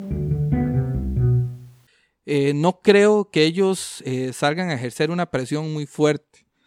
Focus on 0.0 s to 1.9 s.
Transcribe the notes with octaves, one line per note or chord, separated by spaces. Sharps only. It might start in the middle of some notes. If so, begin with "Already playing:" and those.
Already playing: G3
D2
D3
D2 B3
C3
C2
B2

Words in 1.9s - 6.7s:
Eh, no creo que ellos salgan a ejercer una presión muy fuerte